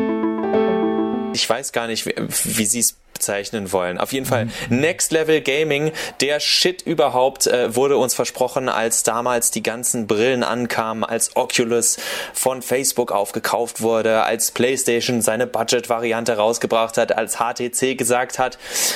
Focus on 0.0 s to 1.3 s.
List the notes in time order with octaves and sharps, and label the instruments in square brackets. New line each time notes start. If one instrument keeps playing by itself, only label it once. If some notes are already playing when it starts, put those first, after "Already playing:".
Already playing: [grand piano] A3 A4 [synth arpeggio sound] C4
[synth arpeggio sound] E4
E4
E4
[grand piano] G4
[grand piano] A3 A4 [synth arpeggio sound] C4
[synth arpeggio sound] F#3
E4
E4
B3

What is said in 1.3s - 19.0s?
Ich weiß gar nicht, wie, wie sie es bezeichnen wollen. Auf jeden Fall Next Level Gaming, der Shit überhaupt äh, wurde uns versprochen, als damals die ganzen Brillen ankamen, als Oculus von Facebook aufgekauft wurde, als PlayStation seine Budget-Variante rausgebracht hat, als HTC gesagt hat,